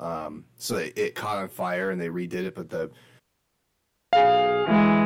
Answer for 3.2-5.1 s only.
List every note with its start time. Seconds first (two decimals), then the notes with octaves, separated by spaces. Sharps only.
4.13 B1 G#4 F5
4.66 D2 E3 G#3